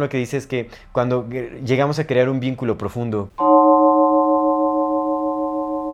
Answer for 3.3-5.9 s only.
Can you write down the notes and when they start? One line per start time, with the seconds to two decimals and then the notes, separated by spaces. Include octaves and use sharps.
3.38 D#4 C#5 F#5 A5 C6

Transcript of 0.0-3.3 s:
lo que dice es que cuando llegamos a crear un vínculo profundo